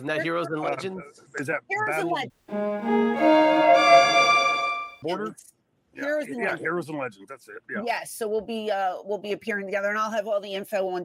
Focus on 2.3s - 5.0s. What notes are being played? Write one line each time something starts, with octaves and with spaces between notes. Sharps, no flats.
G#3
A#3 G#4
D#4 C#5 F5
D6